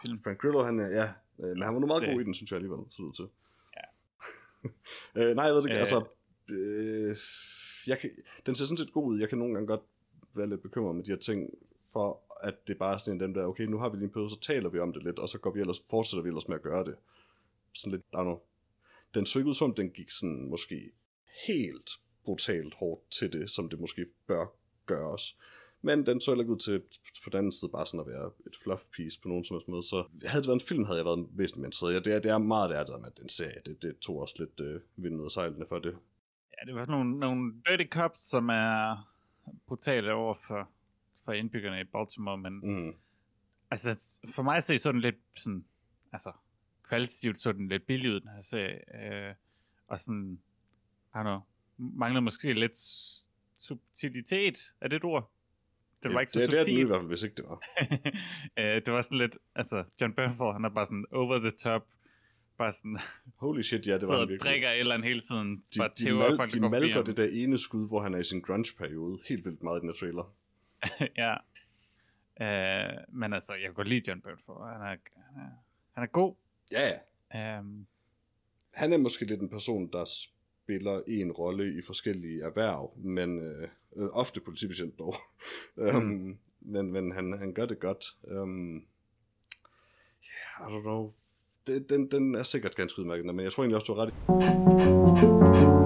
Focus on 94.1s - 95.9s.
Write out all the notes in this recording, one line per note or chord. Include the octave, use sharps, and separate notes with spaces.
F#3
F#3
F#3
F#2
F3
A3
F#2
D3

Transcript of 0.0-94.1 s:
film. Frank Grillo, han er, ja, øh, men han var nu meget Det- god i den, synes jeg alligevel, så det ud til. Ja. øh, nej, jeg ved det ikke, Øh. altså, øh, jeg kan, den ser sådan set god ud. Jeg kan nogle gange godt være lidt bekymret med de her ting, for at det bare er sådan en dem der, okay, nu har vi lige en periode, så taler vi om det lidt, og så går vi ellers, fortsætter vi ellers med at gøre det. Sådan lidt, I don't know. Den så ikke ud som, om den gik sådan måske helt brutalt hårdt til det, som det måske bør gøres. Men den så ikke ud til på den anden side bare sådan at være et fluff piece på nogen som helst måde. Så havde det været en film, havde jeg været væsentligt mere interesseret. Ja, det, er, det er meget det, der med den serie. Det, det tog også lidt øh, vind ud af sejlene for det. Ja, det var sådan nogle, nogle dirty cops, som er brutale over for, for indbyggerne i Baltimore, men Mm. altså, for mig ser sådan lidt sådan, altså, kvalitativt sådan lidt billig ud, den her serie, øh, og sådan, I don't know, mangler måske lidt subtilitet, er det et ord? Det var ikke så det, det er den i hvert fald, hvis ikke det var. øh, det var sådan lidt, altså, John Bernthal, han er bare sådan over the top, bare sådan, Holy shit, ja, det var han virkelig. drikker et eller andet hele tiden, De, bare de, tæver mal, de går forbi malker det der ene skud, hvor han er i sin grunge-periode. Helt vildt meget i den her trailer. ja. Øh, men altså, jeg kan godt lide John Bernthal, han er, han er, han er god. Ja, ja. Um, Han er måske lidt en person, der spiller en rolle i forskellige erhverv, men øh, øh, ofte politibetjent dog. um, men men han, han gør det godt. Um, yeah, I don't know. Det, den, den er sikkert ganske udmærket, men jeg tror egentlig også, du har ret